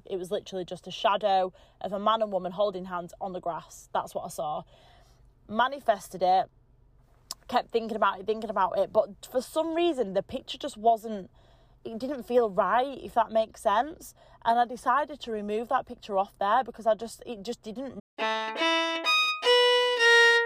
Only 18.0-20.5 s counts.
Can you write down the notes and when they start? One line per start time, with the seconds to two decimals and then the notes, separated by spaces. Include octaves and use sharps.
18.19 A3
18.57 E4
19.05 D#6
19.43 B4
19.98 A#4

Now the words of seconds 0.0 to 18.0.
It was literally just a shadow of a man and woman holding hands on the grass. That's what I saw. Manifested it, kept thinking about it, thinking about it, but for some reason, the picture just wasn't it didn't feel right if that makes sense. And i decided to remove that picture off there because i just it just didn't